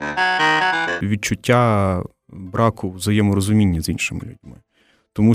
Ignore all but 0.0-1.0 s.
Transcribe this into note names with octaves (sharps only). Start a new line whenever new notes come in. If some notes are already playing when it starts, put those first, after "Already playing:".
D2
F#3
D#3
F#3
E3
F2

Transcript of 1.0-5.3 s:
відчуття браку взаєморозуміння з іншими людьми. Тому